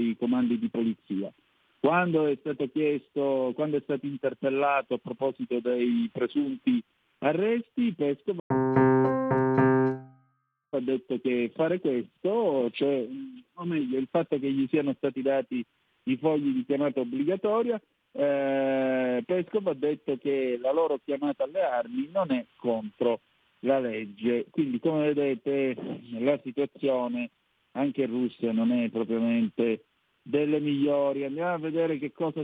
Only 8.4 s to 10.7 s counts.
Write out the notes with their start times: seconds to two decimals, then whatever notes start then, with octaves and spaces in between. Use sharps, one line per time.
8.50 C3
8.76 C3
9.04 C4
9.31 C3
9.58 C3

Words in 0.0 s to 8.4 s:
i comandi di polizia. Quando è stato chiesto, quando è stato interpellato a proposito dei presunti arresti, Pescov